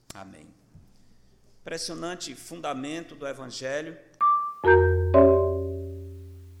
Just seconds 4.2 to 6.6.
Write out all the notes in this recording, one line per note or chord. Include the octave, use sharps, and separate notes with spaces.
D6
F2 F#4 A#4 A#5 G6
C#4 G4 C#5 D5 E5 C6